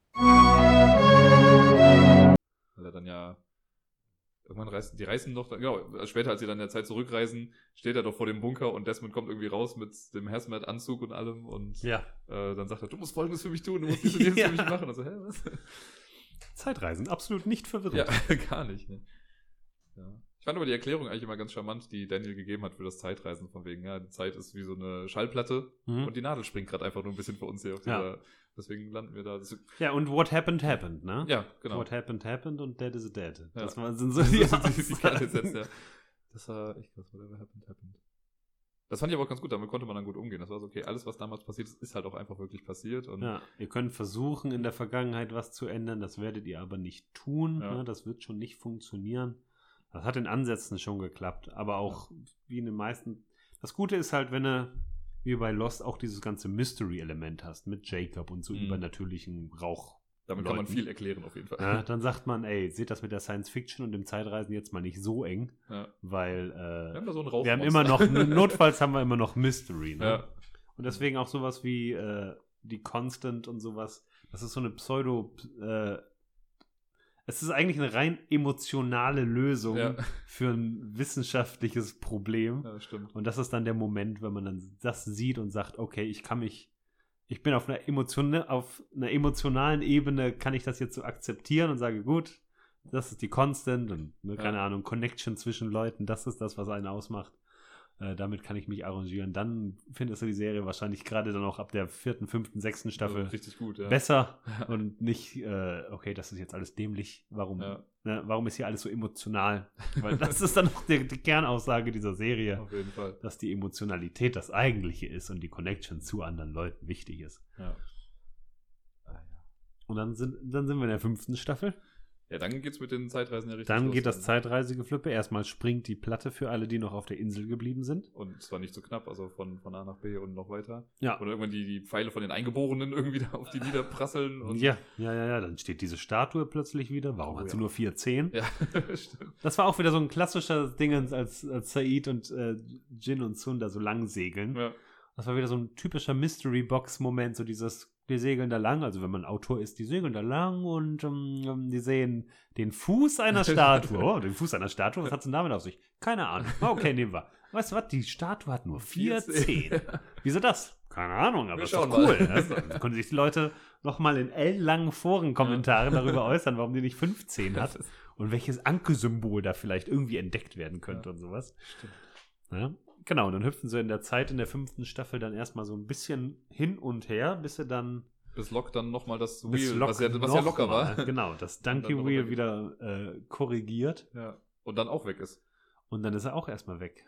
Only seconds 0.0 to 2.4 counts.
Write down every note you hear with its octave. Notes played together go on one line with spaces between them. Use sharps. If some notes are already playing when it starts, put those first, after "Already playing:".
B1 B2 B3 C#6
E5
F#2 C#3 G#3 C#5
F#2 C#3 F#3 B3 E5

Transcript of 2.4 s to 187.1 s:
Weil er dann ja irgendwann reisen, die reisen noch, dann, genau, also später, als sie dann in der Zeit zurückreisen, steht er doch vor dem Bunker und Desmond kommt irgendwie raus mit dem Hazmat-Anzug und allem und Ja. äh, dann sagt er, du musst Folgendes für mich tun, du musst dies und jenes Ja. für mich machen. Also, hä, was? Zeitreisen, absolut nicht verwirrend. Ja, gar nicht. Ne? Ja. Ich fand aber die Erklärung eigentlich immer ganz charmant, die Daniel gegeben hat für das Zeitreisen, von wegen, ja, die Zeit ist wie so eine Schallplatte Mhm. und die Nadel springt gerade einfach nur ein bisschen für uns hier auf Ja. deswegen landen wir da. Das, Ja, und what happened, happened, ne? ja, genau. What happened, happened und dead is dead. Ja. Das war, sind so Das die, ist so die, die. Kernessenz, ja. Das war echt krass, whatever happened, happened. Das fand ich aber auch ganz gut, damit konnte man dann gut umgehen. Das war so, okay, alles, was damals passiert ist, ist halt auch einfach wirklich passiert. Und Ja, ihr könnt versuchen, in der Vergangenheit was zu ändern, das werdet ihr aber nicht tun. Ja. Ne? Das wird schon nicht funktionieren. Das hat in Ansätzen schon geklappt, aber auch wie in den meisten. Das Gute ist halt, wenn du wie bei Lost auch dieses ganze Mystery-Element hast mit Jacob und so Mhm. übernatürlichen Rauch. Damit kann man Leuten. viel erklären auf jeden Fall. Ja, dann sagt man, ey, seht das mit der Science Fiction und dem Zeitreisen jetzt mal nicht so eng, Ja. weil Wir äh, haben da so einen Rauch. wir haben immer noch, notfalls haben wir immer noch Mystery. Ne? Ja. Und deswegen auch sowas wie äh, die Constant und sowas. Das ist so eine Pseudo. Äh, es ist eigentlich eine rein emotionale Lösung Ja. für ein wissenschaftliches Problem. ja, stimmt. Und das ist dann der Moment, wenn man dann das sieht und sagt, okay, ich kann mich, ich bin auf einer Emotion, auf einer emotionalen Ebene, kann ich das jetzt so akzeptieren und sage, gut, das ist die Constant und ne, Ja. keine Ahnung, Connection zwischen Leuten, das ist das, was einen ausmacht. Äh, damit kann ich mich arrangieren. Dann findest du die Serie wahrscheinlich gerade dann auch ab der vierten, fünften, sechsten Staffel Also gut, ja. besser und nicht, äh, okay, das ist jetzt alles dämlich. Warum, Ja. ne, warum ist hier alles so emotional? Weil das ist dann auch die, die Kernaussage dieser Serie Auf jeden Fall. dass die Emotionalität das eigentliche ist und die Connection zu anderen Leuten wichtig ist. Ja. Ah, ja. Und dann sind, dann sind wir in der fünften Staffel. Ja, dann geht's mit den Zeitreisen ja richtig Dann los. geht das Zeitreisegeflippe. Erstmal springt die Platte für alle, die noch auf der Insel geblieben sind. Und zwar nicht so knapp, also von, von A nach B und noch weiter. Ja. Oder irgendwann die, die Pfeile von den Eingeborenen irgendwie da auf die niederprasseln. Und Ja, ja, ja, ja. Dann steht diese Statue plötzlich wieder. Warum Oh, hat sie ja. nur vier Zehen? Ja, stimmt. Das war auch wieder so ein klassischer Dingens, als, als Said und äh, Jin und Sun da so lang segeln. Ja. Das war wieder so ein typischer Mystery-Box-Moment, so dieses, die segeln da lang, also wenn man Autor ist, die segeln da lang und ähm, die sehen den Fuß einer Statue. Oh, den Fuß einer Statue, was hat's denn damit auf sich? Keine Ahnung. Okay, nehmen wir. Weißt du was, die Statue hat nur vier Zehen. Wieso das? Keine Ahnung, aber Wir ist doch cool. mal. Also, da können sich die Leute nochmal in ellenlangen Forenkommentaren darüber äußern, warum die nicht fünf Zehen hat und welches Ankersymbol da vielleicht irgendwie entdeckt werden könnte Ja. und sowas. Ja, genau, und dann hüpfen sie in der Zeit in der fünften Staffel dann erstmal so ein bisschen hin und her, bis sie dann Bis Lock dann nochmal das Wheel, was ja, was ja locker mal, war. Genau, das dann Donkey Wheel wieder äh, korrigiert Ja. Und dann auch weg ist. und dann ist er auch erstmal weg.